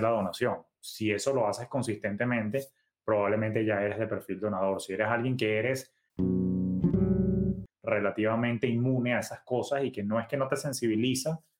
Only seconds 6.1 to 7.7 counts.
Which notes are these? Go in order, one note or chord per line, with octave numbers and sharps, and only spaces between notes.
F#2 B2
D1 A1 F3 C#4
C2 G#2 F#3 G3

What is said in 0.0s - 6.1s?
la donación. Si eso lo haces consistentemente, probablemente ya eres de perfil donador. Si eres alguien que eres